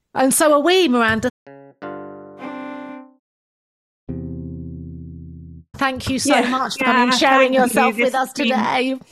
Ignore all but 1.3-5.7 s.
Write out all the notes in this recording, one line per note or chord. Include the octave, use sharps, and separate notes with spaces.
C#3
G2 D3 F4
C4 D4
E2 C3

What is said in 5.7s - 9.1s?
Thank you so Yeah. much for Yeah, coming and sharing thank you. yourself with us today.